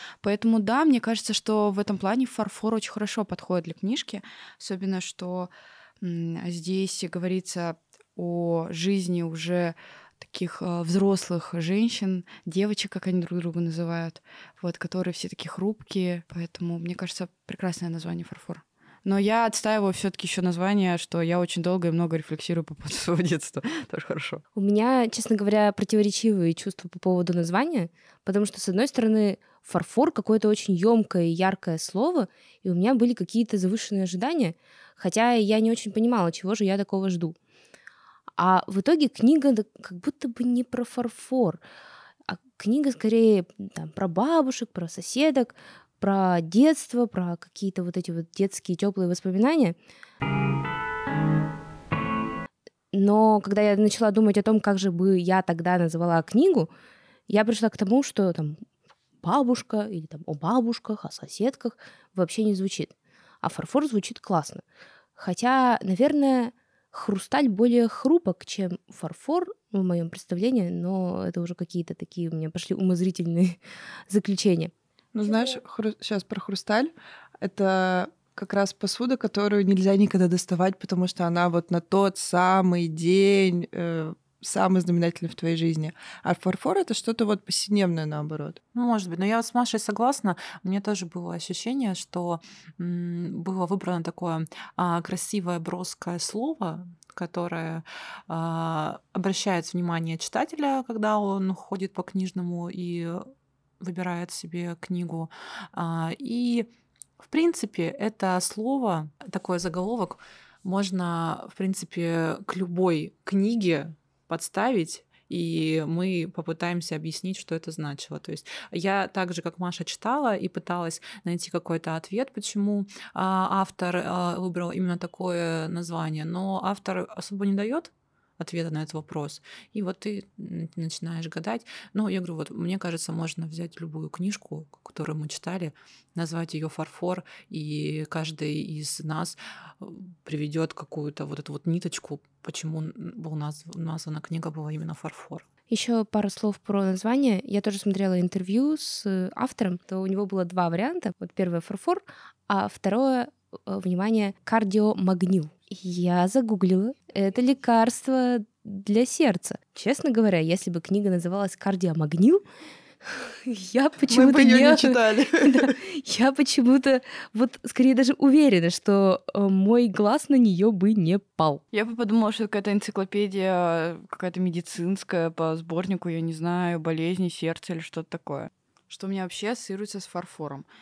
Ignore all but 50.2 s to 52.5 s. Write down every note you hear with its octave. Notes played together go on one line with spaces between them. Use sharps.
C#3 E3 G3 G#4 A#4
A4 B4
D#3 G#3 C#4
E3 A3 C4 B4 C#5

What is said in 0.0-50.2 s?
Поэтому да, мне кажется, что в этом плане фарфор очень хорошо подходит для книжки, особенно что здесь говорится о жизни уже таких э, взрослых женщин, девочек, как они друг друга называют, вот, которые все такие хрупкие. Поэтому, мне кажется, прекрасное название «Фарфор». Но я отстаиваю все таки еще название, что я очень долго и много рефлексирую по поводу своего детства. Тоже хорошо. У меня, честно говоря, противоречивые чувства по поводу названия, потому что, с одной стороны, фарфор какое-то очень емкое и яркое слово, и у меня были какие-то завышенные ожидания, хотя я не очень понимала, чего же я такого жду. А в итоге книга как будто бы не про фарфор, а книга скорее там, про бабушек, про соседок, про детство, про какие-то вот эти вот детские теплые воспоминания.